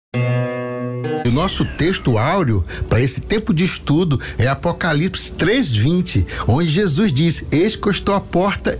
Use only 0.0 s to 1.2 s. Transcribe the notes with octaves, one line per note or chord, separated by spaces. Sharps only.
B2
D#3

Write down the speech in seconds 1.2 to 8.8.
o nosso texto áureo para esse tempo de estudo é Apocalipse 3:20, onde Jesus diz: Eis que eu estou à porta